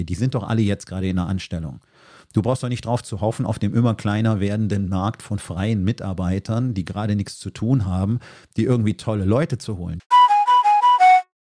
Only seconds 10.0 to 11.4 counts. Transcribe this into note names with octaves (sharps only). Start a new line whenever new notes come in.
B5
G#5
B5
G#5
B5
F#5